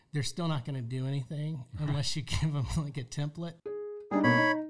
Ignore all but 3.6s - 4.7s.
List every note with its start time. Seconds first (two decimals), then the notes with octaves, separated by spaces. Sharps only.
3.66 G#4
4.11 G3 D4 D#4 G#4
4.24 B2 A#3 C#5 B5
4.38 D#4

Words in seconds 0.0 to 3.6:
they're still not going to do anything unless you give them like a template.